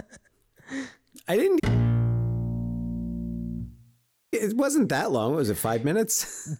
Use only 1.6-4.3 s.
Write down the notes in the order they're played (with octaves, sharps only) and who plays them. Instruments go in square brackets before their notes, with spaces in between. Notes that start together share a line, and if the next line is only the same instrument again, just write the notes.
[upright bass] A#1 A#2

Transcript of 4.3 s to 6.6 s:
It wasn't that long. Was it five minutes?